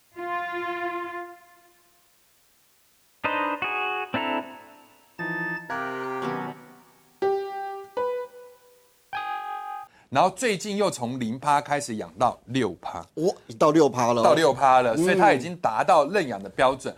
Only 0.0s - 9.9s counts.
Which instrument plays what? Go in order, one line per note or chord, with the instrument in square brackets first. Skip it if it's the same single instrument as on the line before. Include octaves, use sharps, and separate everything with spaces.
[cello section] F4
[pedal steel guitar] D4 D#4 B4 C5 D#5
F#4 G#4
C4 D4 E4 A4 A#5
[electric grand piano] E3 F3 [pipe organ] D#4 A5 A6
[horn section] C3 G4 [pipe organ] A#4 F#6 [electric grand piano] F5 A#5 G#6
[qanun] B2 D#3 B3 [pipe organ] F#3 C#4 F#4
[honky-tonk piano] G4
B4
[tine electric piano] G5 G#5 D#6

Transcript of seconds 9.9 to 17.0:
然后最近又从零趴开始养到六趴。哦到六趴了哦，到六趴了，所以它已经达到认养的标准。